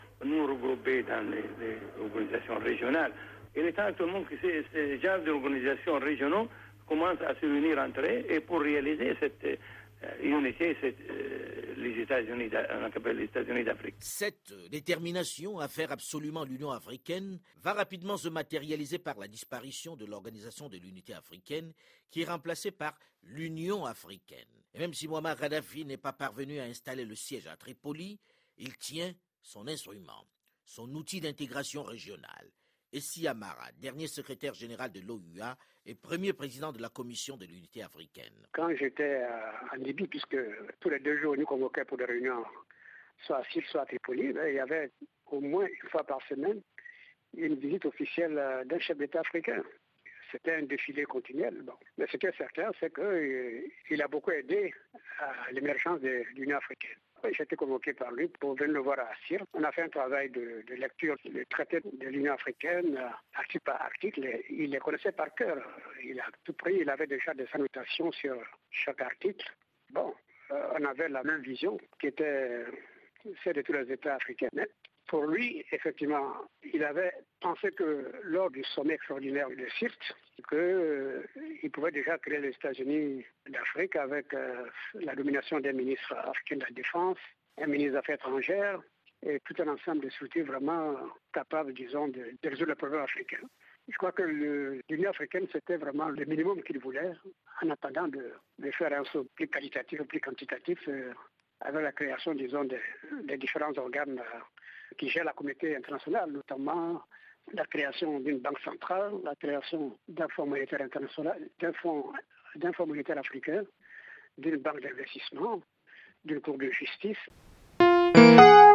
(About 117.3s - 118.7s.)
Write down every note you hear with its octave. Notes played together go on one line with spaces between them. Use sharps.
F4
E3 A#3 D7
G#4 F#5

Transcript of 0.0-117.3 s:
nous regrouper dans les, organisations régionales, il est temps actuellement que ces, ces genres d'organisations régionaux commencent à se réunir entre eux et pour réaliser cette euh, unité, cette, euh, les États-Unis, les États-Unis d'Afrique. Cette détermination à faire absolument l'Union africaine va rapidement se matérialiser par la disparition de l'Organisation de l'Unité africaine, qui est remplacée par l'Union africaine. Et même si Muammar Gaddafi n'est pas parvenu à installer le siège à Tripoli, il tient son instrument, son outil d'intégration régionale. Essi Amara, dernier secrétaire général de l'OUA et premier président de la Commission de l'unité africaine. Quand j'étais en Libye, puisque tous les deux jours nous convoquaient pour des réunions, soit à Sif, soit à Tripoli, ben, il y avait au moins une fois par semaine une visite officielle euh, d'un chef d'État africain. C'était un défilé continuel. Mais ce qui est certain, c'est qu'il euh, a beaucoup aidé à l'émergence de l'Union africaine. J'ai été convoqué par lui pour venir le voir à Assir. On a fait un travail de, lecture du traité de l'Union africaine, euh, article par article. Il les connaissait par cœur. Il a tout pris. Il avait déjà des annotations sur chaque article. Bon, euh, on avait la même vision qui était celle de tous les États africains. Pour lui, effectivement, il avait pensé que lors du sommet extraordinaire de Sirte, qu'il euh, pouvait déjà créer les États-Unis d'Afrique avec euh, la domination des ministres africains de la Défense, un ministre des Affaires étrangères et tout un ensemble de structures vraiment capables, disons, de, résoudre le problème africain. Je crois que l'Union africaine, c'était vraiment le minimum qu'il voulait, en attendant de, faire un saut plus qualitatif, plus quantitatif, euh, avec la création, disons, des, différents organes qui gère la communauté internationale, notamment la création d'une banque centrale, la création d'un fonds monétaire international, d'un fonds d'un fonds monétaire africain, d'une banque d'investissement, d'une cour de justice.